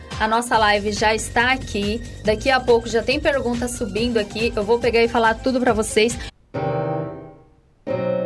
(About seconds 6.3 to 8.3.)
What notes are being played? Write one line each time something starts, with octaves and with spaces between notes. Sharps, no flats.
E2 C3 D#3
B2 F#3 C4 D#4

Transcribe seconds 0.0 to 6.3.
A nossa live já está aqui. Daqui a pouco já tem perguntas subindo aqui. Eu vou pegar e falar tudo para vocês.